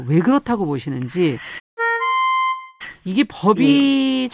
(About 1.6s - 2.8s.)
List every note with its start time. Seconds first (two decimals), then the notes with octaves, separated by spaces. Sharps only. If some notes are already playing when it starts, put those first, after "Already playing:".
1.79 A#4
2.00 C6